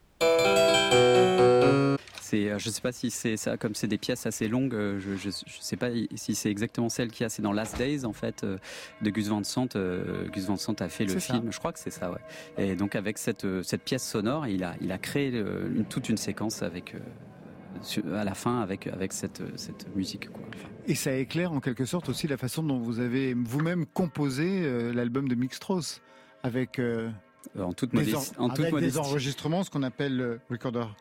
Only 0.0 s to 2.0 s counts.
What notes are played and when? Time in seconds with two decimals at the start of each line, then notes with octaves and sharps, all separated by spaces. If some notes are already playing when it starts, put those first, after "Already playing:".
0.21 E3 D5
0.39 D5
0.45 G3
0.56 E5
0.68 E4
0.74 G5
0.91 B2 G5
1.15 F#3
1.38 B2
1.62 C#3